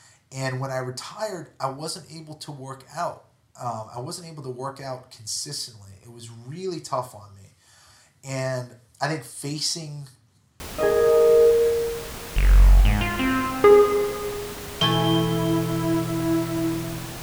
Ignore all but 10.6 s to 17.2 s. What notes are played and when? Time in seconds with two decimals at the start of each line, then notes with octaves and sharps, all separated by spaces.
10.78 G#4 A#4 D#5
12.36 F#1
12.85 G#2
13.01 F4
13.19 C4
13.64 G#4
14.81 B2 E3 A3 E4 G#5 A5 G7